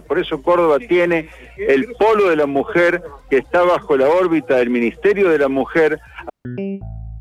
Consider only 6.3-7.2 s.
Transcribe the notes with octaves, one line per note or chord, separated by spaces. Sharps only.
B2
G3
A1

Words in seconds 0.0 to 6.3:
Por eso Córdoba tiene el polo de la mujer que está bajo la órbita del Ministerio de la Mujer,